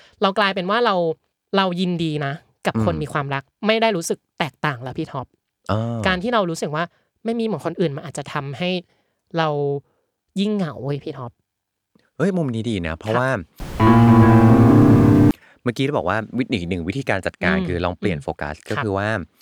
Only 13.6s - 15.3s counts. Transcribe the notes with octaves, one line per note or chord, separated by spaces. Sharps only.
A2
A#2
A2
A#2
A2
C3
D3
G2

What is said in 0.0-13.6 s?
เรากลายเป็นว่าเราเรายินดีนะกับคนมีความรัก ไม่ได้รู้สึกแตกต่างแล้วพี่ท็อปอ่าการที่เรารู้สึกว่าไม่มีเหมือนคนอื่นมันอาจจะทำให้เรายิ่งเหงาเว้ยพี่ท็อปเฮ้ยมุมนี้ดีนะ เพราะว่า